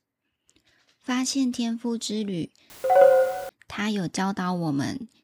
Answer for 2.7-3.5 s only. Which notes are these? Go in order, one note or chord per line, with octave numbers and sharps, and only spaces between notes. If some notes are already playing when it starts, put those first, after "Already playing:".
C5
F#5
C#5
C5